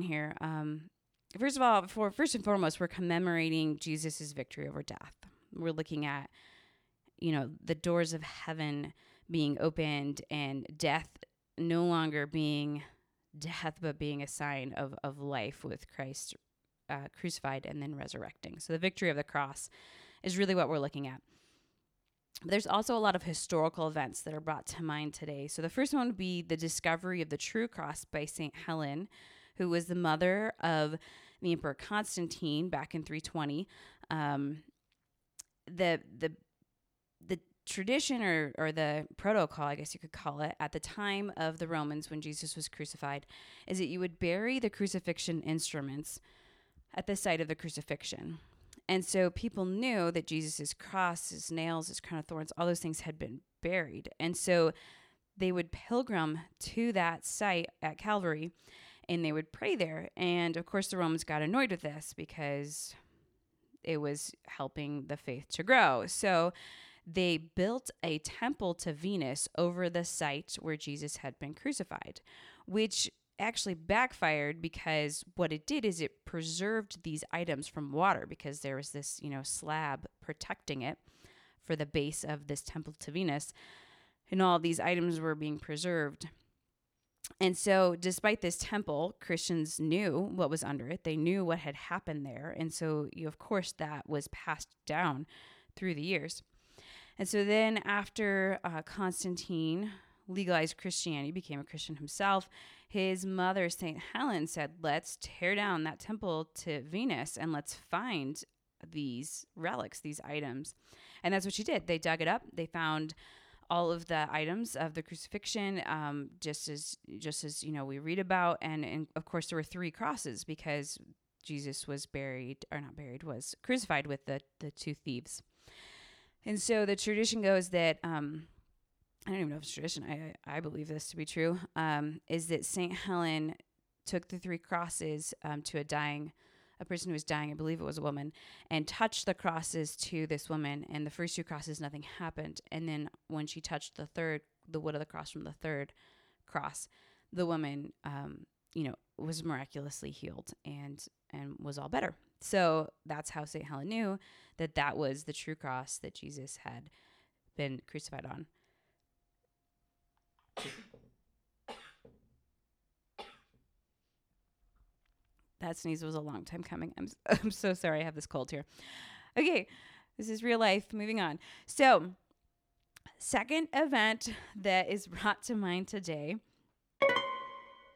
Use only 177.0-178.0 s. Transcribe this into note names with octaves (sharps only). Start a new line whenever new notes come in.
C#5
B4
C6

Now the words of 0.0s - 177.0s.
here. Um, first of all, for first and foremost, we're commemorating Jesus' victory over death. We're looking at, you know, the doors of heaven being opened and death no longer being death, but being a sign of, of life with Christ uh, crucified and then resurrecting. So the victory of the cross is really what we're looking at. But there's also a lot of historical events that are brought to mind today. So the first one would be the discovery of the true cross by St. Helen, who was the mother of the Emperor Constantine back in 320. Um, the the the tradition or, or the protocol, I guess you could call it, at the time of the Romans when Jesus was crucified, is that you would bury the crucifixion instruments at the site of the crucifixion. And so people knew that Jesus' cross, his nails, his crown of thorns, all those things had been buried. And so they would pilgrim to that site at Calvary and they would pray there. And of course, the Romans got annoyed with this because it was helping the faith to grow. So they built a temple to Venus over the site where Jesus had been crucified, which actually backfired because what it did is it preserved these items from water because there was this, you know, slab protecting it for the base of this temple to Venus. And all these items were being preserved. And so, despite this temple, Christians knew what was under it. They knew what had happened there. And so, you, of course, that was passed down through the years. And so, then after uh, Constantine legalized Christianity, became a Christian himself, his mother, St. Helen, said, Let's tear down that temple to Venus and let's find these relics, these items. And that's what she did. They dug it up, they found all of the items of the crucifixion, um, just as just as you know we read about, and, and of course there were three crosses because Jesus was buried or not buried was crucified with the the two thieves, and so the tradition goes that um, I don't even know if it's tradition. I I believe this to be true. Um, is that Saint Helen took the three crosses um, to a dying a person who was dying, I believe it was a woman, and touched the crosses to this woman. And the first two crosses, nothing happened. And then when she touched the third, the wood of the cross from the third cross, the woman, um, you know, was miraculously healed and and was all better. So that's how Saint Helen knew that that was the true cross that Jesus had been crucified on. That sneeze was a long time coming. I'm I'm so sorry. I have this cold here. Okay, this is real life. Moving on. So, second event that is brought to mind today